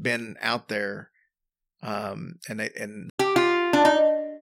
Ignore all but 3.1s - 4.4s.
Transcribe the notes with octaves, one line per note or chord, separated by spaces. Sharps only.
G4
F4
D4
D#4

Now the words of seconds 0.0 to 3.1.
been out there, um, and they, and